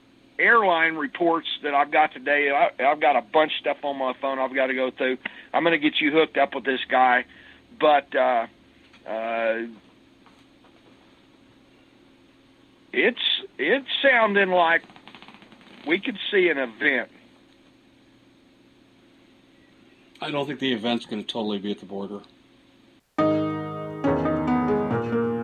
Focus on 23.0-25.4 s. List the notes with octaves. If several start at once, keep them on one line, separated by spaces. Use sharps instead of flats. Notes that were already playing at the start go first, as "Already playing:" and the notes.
G#2 D#3 D#4
E2 D#3 C#4
D#4
B3
G#3
A#2 A#3
A#3